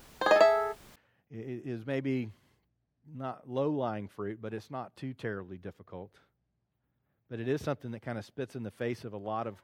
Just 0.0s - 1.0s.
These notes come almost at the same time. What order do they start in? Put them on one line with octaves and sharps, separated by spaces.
C5 G#4 D#5 A4 E5